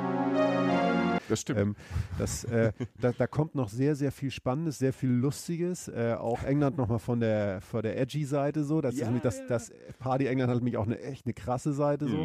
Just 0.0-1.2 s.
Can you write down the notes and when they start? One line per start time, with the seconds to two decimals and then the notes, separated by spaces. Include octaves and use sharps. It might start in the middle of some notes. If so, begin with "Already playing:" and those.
Already playing: C3 F#3 C#4
0.33 D#5
0.68 F#2 F3 A#3 C#4 F5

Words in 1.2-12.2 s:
Das stimmt. Ähm, das, äh, da, da kommt noch sehr, sehr viel Spannendes, sehr viel Lustiges. Äh, auch England nochmal von der, von der edgy Seite so. Das Ja, ist das, ja. das Party England hat nämlich auch eine echt eine krasse Seite so.